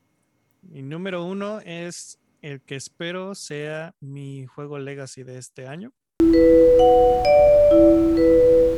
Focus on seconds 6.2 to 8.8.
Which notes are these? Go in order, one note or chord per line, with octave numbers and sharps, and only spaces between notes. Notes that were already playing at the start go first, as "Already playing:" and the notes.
Already playing: E4
B4
F#5
D5
E4
B4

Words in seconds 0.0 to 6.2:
Mi número uno es el que espero sea mi juego Legacy de este año.